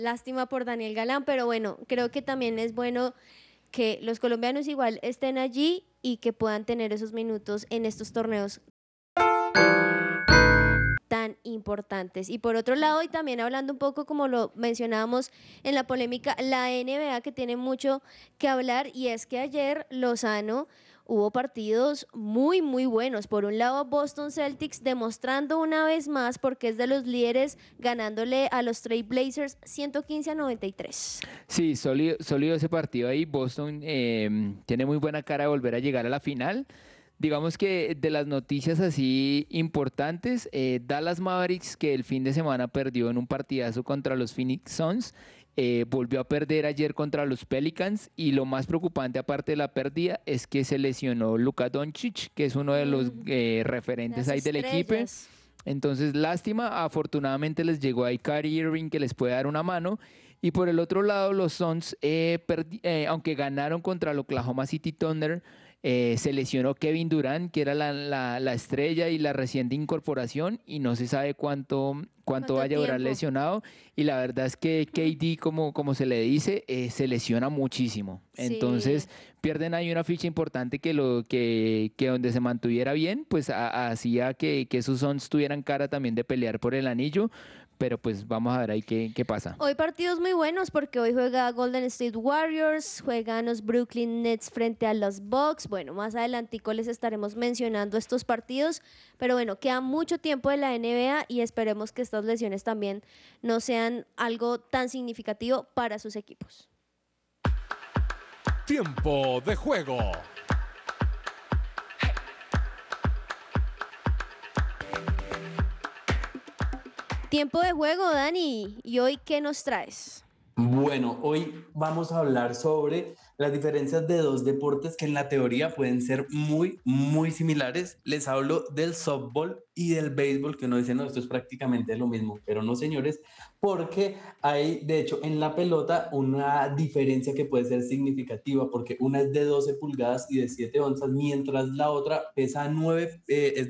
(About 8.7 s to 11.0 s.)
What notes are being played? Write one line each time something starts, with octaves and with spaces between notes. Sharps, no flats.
F4 A4
E3 F3 G3 F#6 G#6 C#7
A1 D3 A3 D#4 B4 F#6 G6 C7